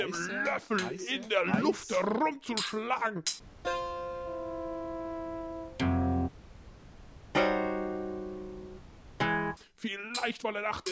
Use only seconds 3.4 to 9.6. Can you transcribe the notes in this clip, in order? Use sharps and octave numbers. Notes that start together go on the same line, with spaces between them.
F4 C5
E4
F2 C3 F#3 A#3
G3 D#4 F#4 C5 C#5
E3 G#3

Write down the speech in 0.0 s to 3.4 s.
dem heißer, Löffel heißer, in der heiß. Luft herumzuschlagen.